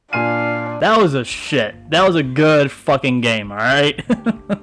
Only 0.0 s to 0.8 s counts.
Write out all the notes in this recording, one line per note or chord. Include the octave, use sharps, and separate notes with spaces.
A#2 D4 F5 G#5 D#7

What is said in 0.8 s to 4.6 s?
That was a shit. That was a good fucking game. All right.